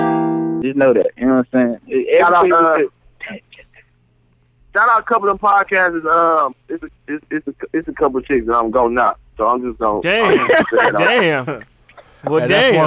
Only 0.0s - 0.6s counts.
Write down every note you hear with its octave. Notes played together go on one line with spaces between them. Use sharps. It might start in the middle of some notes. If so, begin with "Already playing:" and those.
Already playing: E3 A#3 G4